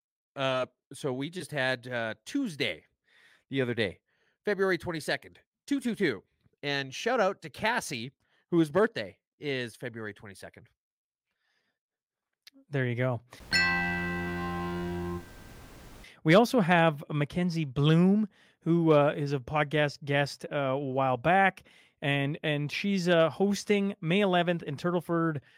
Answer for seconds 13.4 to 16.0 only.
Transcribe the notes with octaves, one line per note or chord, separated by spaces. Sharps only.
F2 G6 B6 E7